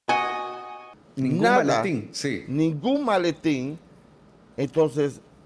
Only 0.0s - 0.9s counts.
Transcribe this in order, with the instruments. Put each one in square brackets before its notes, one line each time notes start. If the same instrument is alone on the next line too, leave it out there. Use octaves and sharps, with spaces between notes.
[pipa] F#4 D#5 [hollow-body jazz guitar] G#5